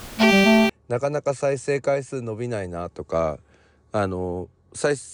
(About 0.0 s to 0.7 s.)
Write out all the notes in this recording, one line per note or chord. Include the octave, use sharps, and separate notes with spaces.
A3 G4
G3
A3